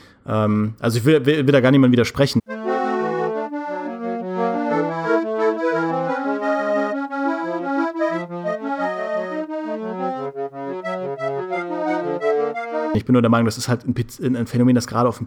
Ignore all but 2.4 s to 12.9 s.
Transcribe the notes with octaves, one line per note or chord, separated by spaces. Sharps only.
A3 C5
C4 F#4
A3
E3
A3
D4
D4
F#3
A#3
F#3
F#3
A#3
D4
E3 A4
E4
A3 A#4
A3
E4 A4
E4
B4
E3 A#4
C4
C#4 B4
G#3
C#4 D#5
G#3
C#4
C#4
C#4
E4
F3
C#4
E4
E4
D#5
F3 E5
F3
A3 D#5
C#4
F#3 D#5
A3
F#3
D#4
D#4
A3
F#3
C4
C#3
C#3
C#3
F#3
F#3 E5
C#3
C#3 E5
F#3
F3 F5
D#4
F3 F#5
D3
D3 E5
A#3
A#3 F5
D#4